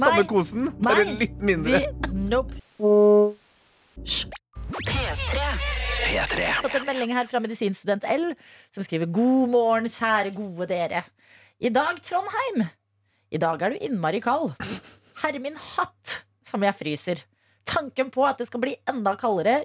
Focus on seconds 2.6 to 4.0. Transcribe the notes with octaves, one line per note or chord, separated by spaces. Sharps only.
G#3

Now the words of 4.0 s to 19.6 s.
Hysj. P3. fått en melding her fra medisinstudent L, som skriver God morgen, kjære gode dere. I dag, Trondheim. I dag er du innmari kald. Herre min hatt, som jeg fryser. Tanken på at det skal bli enda kaldere,